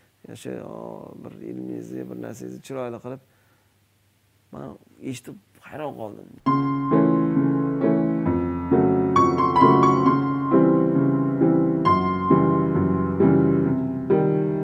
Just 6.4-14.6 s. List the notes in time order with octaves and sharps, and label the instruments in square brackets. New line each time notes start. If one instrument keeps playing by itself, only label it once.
[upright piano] C#3 C6
E3 A3 C#4
C#3
E3 A3 C#4
F2
C#3 F#3 A3
F2 C#6
C6
B5
C#3 F#3 A3 C6
C#6
C#3 C6
E3 G3 C4 E4
C#3
E3 G3 C4 E4
F#2 C6
C#3 E3 G3
F#2
C#3 E3 G3
C3
D#3 G3